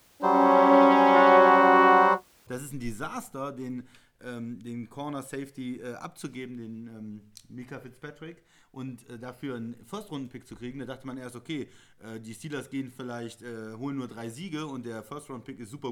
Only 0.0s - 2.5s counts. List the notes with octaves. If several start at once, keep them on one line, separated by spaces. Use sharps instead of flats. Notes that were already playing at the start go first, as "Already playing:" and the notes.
F#3 G3 C#4 C5
F#4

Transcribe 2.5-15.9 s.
das ist ein Desaster, den, ähm, den Corner Safety äh, abzugeben, den ähm, Mika Fitzpatrick, und äh, dafür einen First-Runden-Pick zu kriegen. Da dachte man erst, okay, äh, die Steelers gehen vielleicht, äh, holen nur drei Siege und der First-Round-Pick ist super